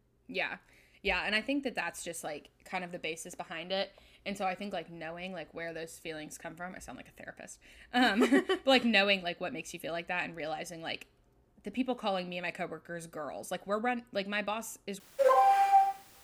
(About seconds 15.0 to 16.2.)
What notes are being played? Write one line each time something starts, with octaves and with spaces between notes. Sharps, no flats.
C#5
C5
C6
G5